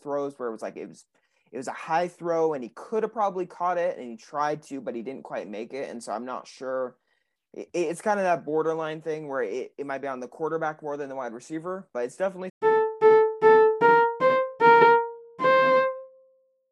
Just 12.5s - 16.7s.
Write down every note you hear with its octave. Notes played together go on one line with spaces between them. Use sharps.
A4
A4
A4
A#4
C5
A#4
C5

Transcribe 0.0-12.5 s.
throws where it was like it was it was a high throw and he could have probably caught it and he tried to, but he didn't quite make it. And so I'm not sure. It, it's kind of that borderline thing where it, it might be on the quarterback more than the wide receiver, but it's definitely